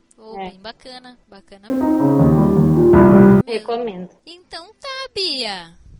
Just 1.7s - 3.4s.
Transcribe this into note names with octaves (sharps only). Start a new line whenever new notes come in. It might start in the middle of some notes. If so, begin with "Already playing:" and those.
Already playing: C4
D#4
C#3
D#2
G3
D#2
A#2
C2
G3